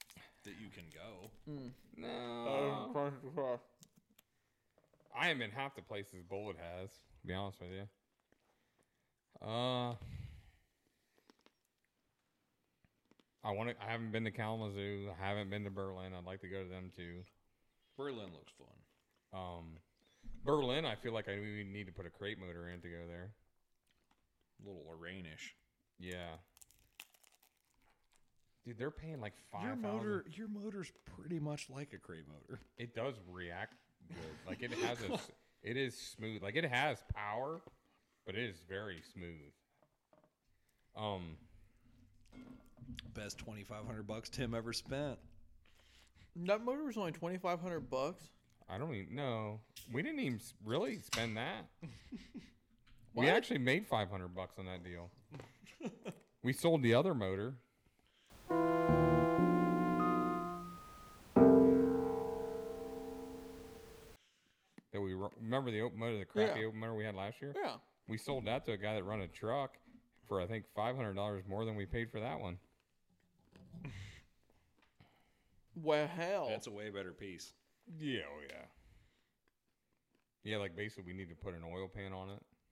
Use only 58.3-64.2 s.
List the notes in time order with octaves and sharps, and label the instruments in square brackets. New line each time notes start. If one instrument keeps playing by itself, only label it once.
[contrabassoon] E3 [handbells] E4 [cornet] F4
[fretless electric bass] D#2 A#2 [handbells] G5
[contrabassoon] B1 [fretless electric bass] F3 D4
[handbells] D#6
[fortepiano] C2 F2 G3 [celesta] A4 A#4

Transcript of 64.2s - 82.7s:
that we ru- remember the open motor, the crappy Yeah. open motor we had last year. Yeah. We sold that to a guy that run a truck for I think $500 more than we paid for that one. Well, hell. That's a way better piece. Yeah, oh yeah. Yeah, like basically we need to put an oil pan on it.